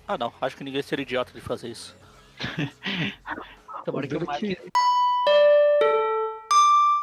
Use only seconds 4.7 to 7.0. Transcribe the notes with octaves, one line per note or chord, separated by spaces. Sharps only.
B5
D5
A4
D6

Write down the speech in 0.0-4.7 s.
Ah não, acho que ninguém seria idiota de fazer isso. Tomara que o Mike, que...